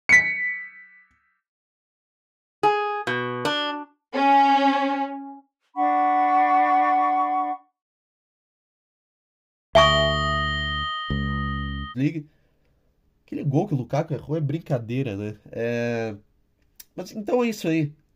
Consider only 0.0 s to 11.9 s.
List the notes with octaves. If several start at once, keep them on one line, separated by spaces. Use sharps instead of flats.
B6 C#7
G#4
B2
D4
C#4
D4 F#5 B5 C#6
D2 E5 G#5 C#6 D#6 A#6 G7
C#2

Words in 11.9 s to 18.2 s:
League. Aquele gol que o Lukaku errou é brincadeira, né? É... Mas então é isso aí.